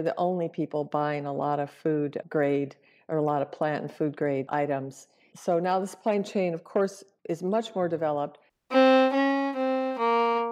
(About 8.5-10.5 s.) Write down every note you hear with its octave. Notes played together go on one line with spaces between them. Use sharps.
C4
C#4
C4
A#3